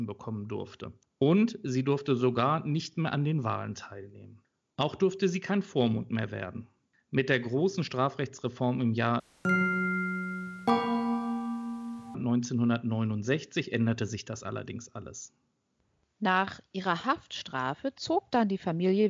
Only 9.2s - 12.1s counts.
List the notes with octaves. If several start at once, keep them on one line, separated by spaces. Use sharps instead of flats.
F#3 F6 C7
A#3 G5 B5 D6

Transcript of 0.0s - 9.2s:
bekommen durfte. Und sie durfte sogar nicht mehr an den Wahlen teilnehmen. Auch durfte sie kein Vormund mehr werden. Mit der großen Strafrechtsreform im Jahr